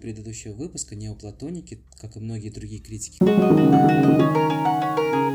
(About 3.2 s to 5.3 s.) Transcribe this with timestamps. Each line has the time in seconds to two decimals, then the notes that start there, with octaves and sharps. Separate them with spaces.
3.21 F#3
3.26 G#3 F#4
3.37 F#3 D#5
3.50 D#3
3.57 C#3 F#4
3.72 D#3 F#5
3.84 D#3 F#4
3.96 C#3
4.03 D#3 D#5
4.19 D#3 C#4
4.35 A#4
4.50 C#4
4.65 F#5
4.82 C#4
4.97 A#4
5.12 C#3 G#4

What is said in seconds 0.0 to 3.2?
предыдущего выпуска, неоплатоники, как и многие другие критики